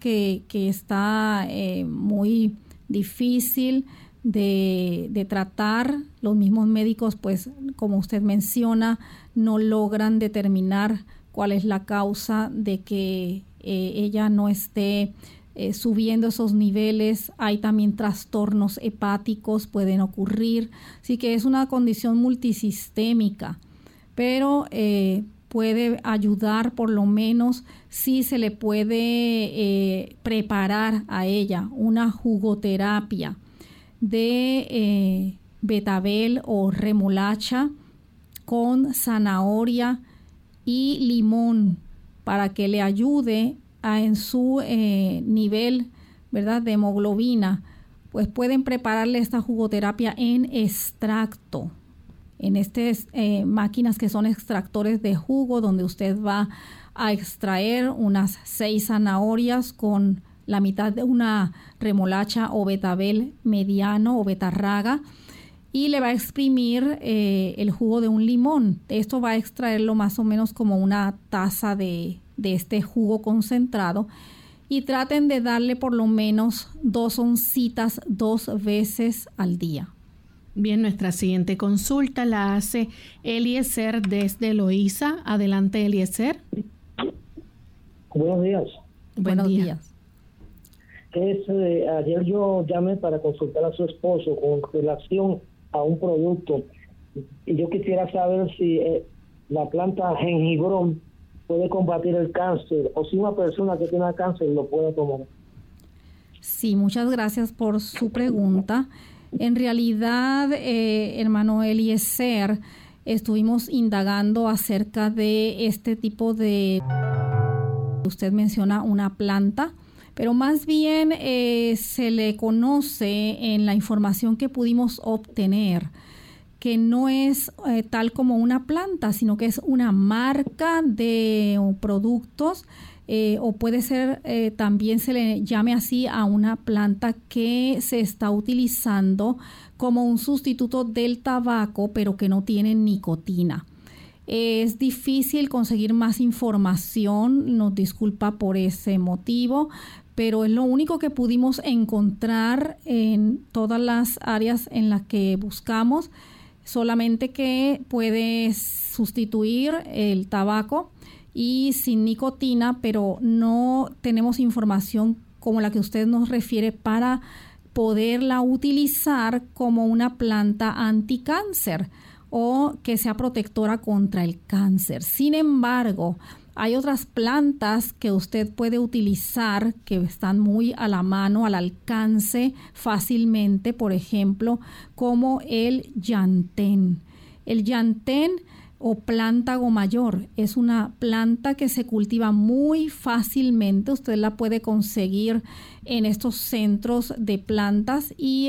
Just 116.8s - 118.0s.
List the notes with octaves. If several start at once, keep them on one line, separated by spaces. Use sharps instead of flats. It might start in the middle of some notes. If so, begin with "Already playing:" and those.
Already playing: C3
A3 F#5
E5
A2 F#5
A2